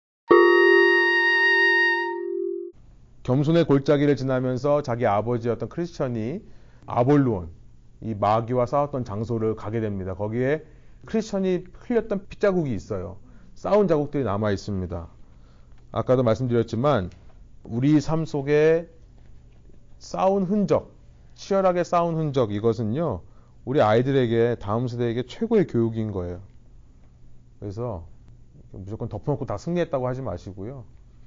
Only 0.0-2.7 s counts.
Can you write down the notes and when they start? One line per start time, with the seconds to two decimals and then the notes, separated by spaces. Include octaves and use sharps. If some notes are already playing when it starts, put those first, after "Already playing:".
0.31 F4 G4 A#5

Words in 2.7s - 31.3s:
겸손의 골짜기를 지나면서 자기 아버지였던 크리스천이 아볼루온 이 마귀와 싸웠던 장소를 가게 됩니다. 거기에 크리스천이 흘렸던 핏자국이 있어요. 싸운 자국들이 남아 있습니다. 아까도 말씀드렸지만 우리 삶 속에 싸운 흔적, 치열하게 싸운 흔적 이것은요. 우리 아이들에게 다음 세대에게 최고의 교육인 거예요. 그래서 무조건 덮어놓고 다 승리했다고 하지 마시고요.